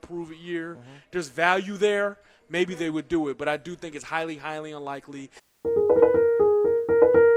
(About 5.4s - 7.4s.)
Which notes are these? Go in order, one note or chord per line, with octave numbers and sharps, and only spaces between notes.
A#4
G#4
B4
A#4
B4
A#4
G#4
A#4
A#4
B4
A#4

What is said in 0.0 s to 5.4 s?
prove it year, there's value there. Maybe they would do it, but I do think it's highly, highly unlikely.